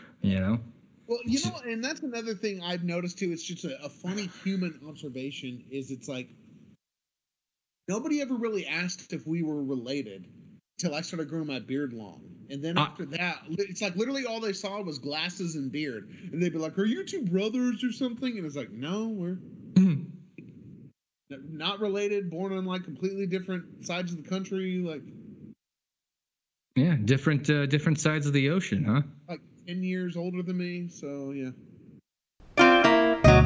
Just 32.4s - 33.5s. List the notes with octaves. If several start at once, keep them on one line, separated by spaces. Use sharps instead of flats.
C4 F4 D5
A#3 E4
D2 B2 F#3 D#5